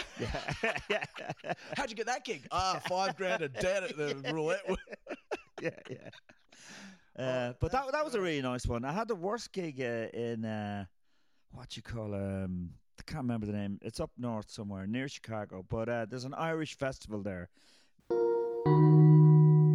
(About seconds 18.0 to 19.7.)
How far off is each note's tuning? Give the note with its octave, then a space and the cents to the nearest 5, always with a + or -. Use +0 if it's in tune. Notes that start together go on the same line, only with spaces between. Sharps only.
F4 +10 A#4 +0
D#3 -20 F#4 +0 B5 -15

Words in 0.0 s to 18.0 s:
Yeah, yeah, How'd you get that gig? Ah, five grand of debt at the roulette. yeah, yeah. Uh, but that that was a really nice one. I had the worst gig uh, in uh, what you call um, I can't remember the name. It's up north somewhere near Chicago, but uh, there's an Irish festival there.